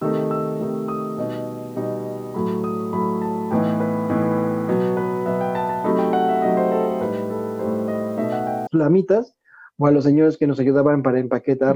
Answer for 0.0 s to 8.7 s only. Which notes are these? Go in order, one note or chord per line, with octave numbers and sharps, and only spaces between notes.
C3 D#3 A3 D#4 E6
E6
C3 D#3 A3 D#4
D#6
B2 G3 D#4
B2 G3 D#4
A2 F#3 A3 B5
D#6
A2 F#3 A3 B5
A5
A2 E3 B3 D#4 G5
B4
A2 E3 B3 D#4
B2 F#3 B3
B4
B2 F#3 B3 E5
G5
A5
A5
C3 F#3 A3 D#4 B5
G5
F#5
E5
C3 F#3 A3 D#4 D#5
C5
A4
A4
A2 G3 D#4 B4
A4
A2 G3 D#4 C5
D#5
B2 A3 D#4 E5
F#5
G5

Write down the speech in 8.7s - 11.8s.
flamitas o a los señores que nos ayudaban para empaquetar